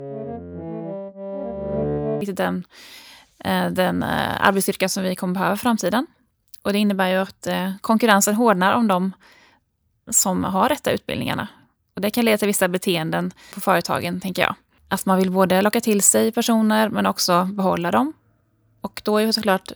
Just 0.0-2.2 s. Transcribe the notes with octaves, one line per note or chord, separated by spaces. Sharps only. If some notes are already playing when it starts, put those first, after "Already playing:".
Already playing: C#3
A3
F2 A#3
E3
A3
G3
G3
C#4
D2 A#3
D3 A3
A3